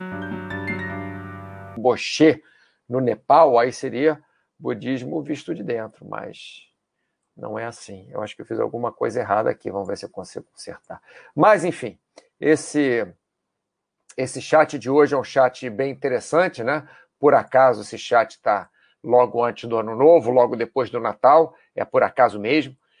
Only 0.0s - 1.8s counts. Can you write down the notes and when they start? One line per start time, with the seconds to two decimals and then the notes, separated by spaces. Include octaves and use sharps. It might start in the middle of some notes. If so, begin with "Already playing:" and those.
Already playing: F#3 F#6
0.11 G2
0.22 G6
0.31 F#3
0.50 G2 A6
0.67 F#3 C7
0.79 A#6
0.89 G2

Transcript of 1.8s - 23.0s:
Boche, no Nepal, aí seria budismo visto de dentro, mas não é assim. Eu acho que eu fiz alguma coisa errada aqui. Vamos ver se eu consigo consertar. Mas, enfim, esse, esse chat de hoje é um chat bem interessante, né? Por acaso, esse chat está logo antes do Ano Novo, logo depois do Natal, é por acaso mesmo.